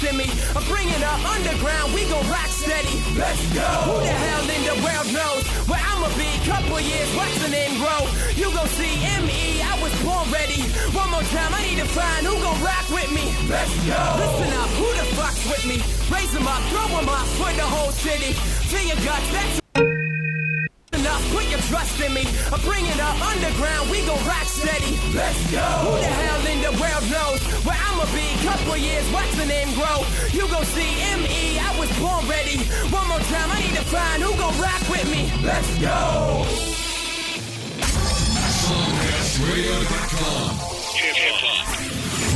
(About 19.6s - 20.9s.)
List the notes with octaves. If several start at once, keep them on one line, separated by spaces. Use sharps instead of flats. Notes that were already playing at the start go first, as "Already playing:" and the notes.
D#3 C#4 A#4